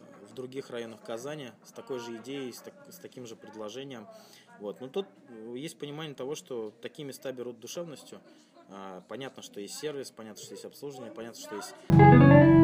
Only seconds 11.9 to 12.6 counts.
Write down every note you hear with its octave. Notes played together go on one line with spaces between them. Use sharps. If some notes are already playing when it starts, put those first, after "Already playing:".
Already playing: F#2 C#3 E3
G#4
B3
C#4
D4
E4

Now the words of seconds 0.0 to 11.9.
в других районах Казани с такой же идеей, с, так, с таким же предложением. Вот. Но тут есть понимание того, что такие места берут душевностью, а, понятно, что есть сервис, понятно, что есть обслуживание, понятно, что есть